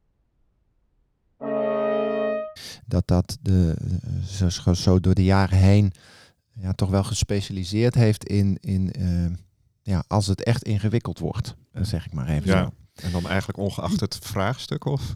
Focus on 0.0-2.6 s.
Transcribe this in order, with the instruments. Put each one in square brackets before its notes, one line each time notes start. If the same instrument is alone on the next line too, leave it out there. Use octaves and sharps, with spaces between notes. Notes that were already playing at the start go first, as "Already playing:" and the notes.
[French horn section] C#3 A3 [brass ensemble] D#5